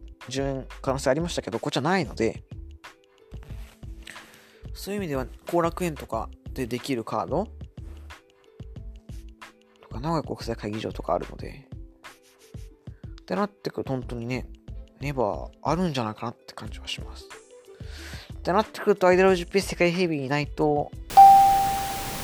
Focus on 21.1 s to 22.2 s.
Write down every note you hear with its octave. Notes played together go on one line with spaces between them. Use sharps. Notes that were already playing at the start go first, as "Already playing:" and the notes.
G5